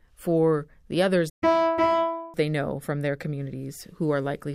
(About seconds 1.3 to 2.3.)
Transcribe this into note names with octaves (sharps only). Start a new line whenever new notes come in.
E4
E4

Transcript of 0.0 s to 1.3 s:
for the others